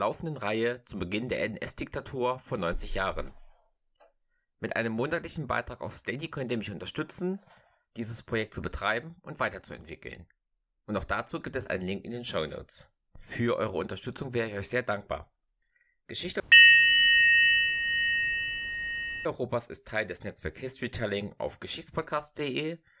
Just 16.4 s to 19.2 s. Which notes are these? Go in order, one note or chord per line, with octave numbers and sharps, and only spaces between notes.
A#6 E7 F#7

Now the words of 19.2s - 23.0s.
Europas ist Teil des Netzwerk Historytelling auf geschichtspodcast.de